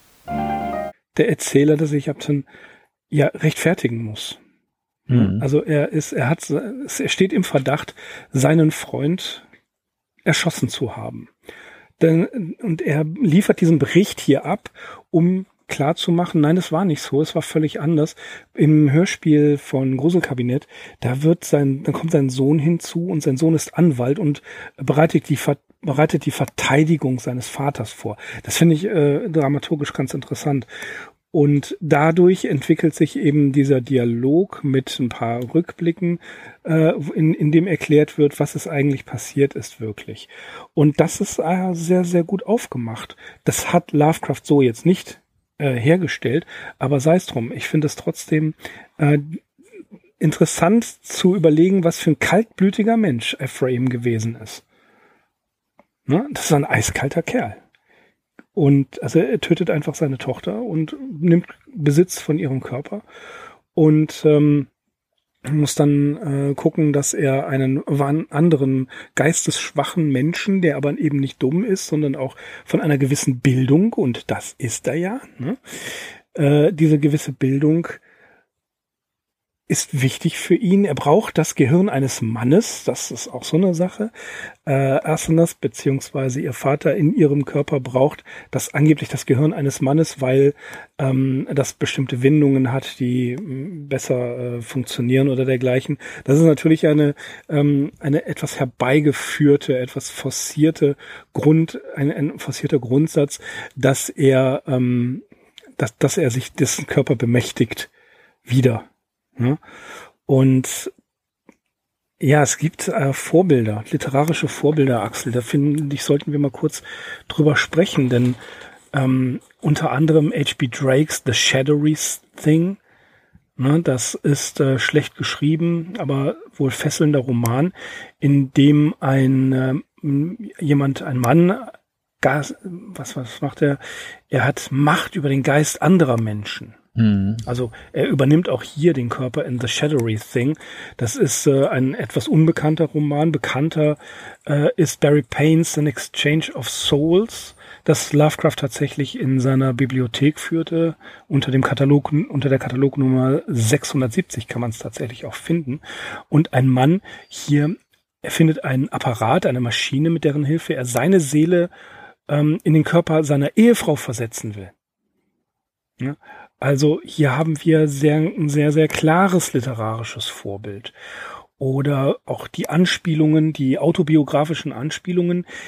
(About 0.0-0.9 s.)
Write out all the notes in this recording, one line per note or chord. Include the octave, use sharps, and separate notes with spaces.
D2 D3 G3 D4 F4 F5
G5
G5
F5
D#5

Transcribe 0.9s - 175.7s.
der Erzähler, der sich Abton ja rechtfertigen muss. Mhm. Also er ist, er hat, er steht im Verdacht, seinen Freund erschossen zu haben. Denn, und er liefert diesen Bericht hier ab, um klar zu machen, nein, es war nicht so, es war völlig anders. Im Hörspiel von Gruselkabinett, da wird sein, dann kommt sein Sohn hinzu und sein Sohn ist Anwalt und bereitet die, bereitet die Verteidigung seines Vaters vor. Das finde ich äh, dramaturgisch ganz interessant. Und dadurch entwickelt sich eben dieser Dialog mit ein paar Rückblicken, äh, in, in dem erklärt wird, was es eigentlich passiert ist wirklich. Und das ist äh, sehr, sehr gut aufgemacht. Das hat Lovecraft so jetzt nicht äh, hergestellt, aber sei es drum. Ich finde es trotzdem äh, interessant zu überlegen, was für ein kaltblütiger Mensch Ephraim gewesen ist. Ne? Das ist ein eiskalter Kerl. Und also er tötet einfach seine Tochter und nimmt Besitz von ihrem Körper und ähm, muss dann äh, gucken, dass er einen anderen geistesschwachen Menschen, der aber eben nicht dumm ist, sondern auch von einer gewissen Bildung, und das ist er ja, ne? äh, diese gewisse Bildung ist wichtig für ihn. Er braucht das Gehirn eines Mannes. Das ist auch so eine Sache. Äh, Asanas beziehungsweise ihr Vater in ihrem Körper braucht das angeblich das Gehirn eines Mannes, weil ähm, das bestimmte Windungen hat, die mm, besser äh, funktionieren oder dergleichen. Das ist natürlich eine ähm, eine etwas herbeigeführte, etwas forcierte Grund, ein, ein forcierter Grundsatz, dass er ähm, dass, dass er sich dessen Körper bemächtigt wieder Ne? Und ja, es gibt äh, Vorbilder, literarische Vorbilder, Axel. Da finde ich, sollten wir mal kurz drüber sprechen, denn ähm, unter anderem H.B. Drakes The Shadowy Thing, ne, das ist äh, schlecht geschrieben, aber wohl fesselnder Roman, in dem ein äh, jemand, ein Mann, Gas, was, was macht er? Er hat Macht über den Geist anderer Menschen. Mhm. Also er übernimmt auch hier den Körper in The Shadowy Thing. Das ist äh, ein etwas unbekannter Roman. Bekannter äh, ist Barry Payne's An Exchange of Souls, das Lovecraft tatsächlich in seiner Bibliothek führte. Unter dem Katalog, unter der Katalognummer 670 kann man es tatsächlich auch finden. Und ein Mann hier er findet einen Apparat, eine Maschine, mit deren Hilfe er seine Seele ähm, in den Körper seiner Ehefrau versetzen will. Ja? Also hier haben wir sehr, ein sehr, sehr klares literarisches Vorbild. Oder auch die Anspielungen, die autobiografischen Anspielungen,